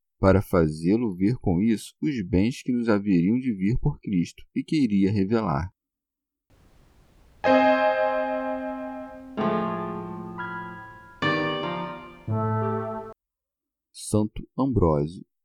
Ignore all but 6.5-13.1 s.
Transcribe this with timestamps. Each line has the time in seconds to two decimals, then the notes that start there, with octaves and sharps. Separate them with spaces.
7.44 C4 C5 D#5 G#5
9.37 A2 F3 G#3 A3 G#4
10.38 B5 F6 G#6
11.22 D#3 B3 G4 D5
11.63 F3 A#5
12.28 A2 A3
12.62 G4